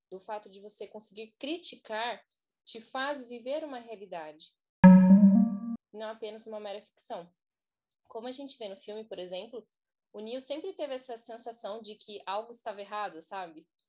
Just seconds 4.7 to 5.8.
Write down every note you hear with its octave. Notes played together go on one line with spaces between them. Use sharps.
F#3
G3
G#3
G3
A#3